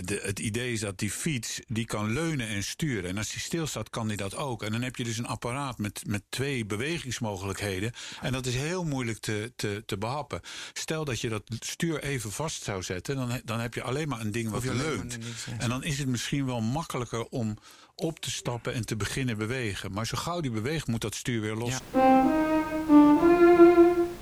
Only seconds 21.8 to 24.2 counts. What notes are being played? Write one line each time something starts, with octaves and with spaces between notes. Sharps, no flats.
C4
D#4
D4
F4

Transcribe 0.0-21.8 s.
De, het idee is dat die fiets, die kan leunen en sturen. En als die stilstaat, kan die dat ook. En dan heb je dus een apparaat met, met twee bewegingsmogelijkheden. En dat is heel moeilijk te, te, te behappen. Stel dat je dat stuur even vast zou zetten... dan, dan heb je alleen maar een ding wat maar leunt. En dan is het misschien wel makkelijker om op te stappen en te beginnen bewegen. Maar zo gauw die beweegt, moet dat stuur weer los Ja.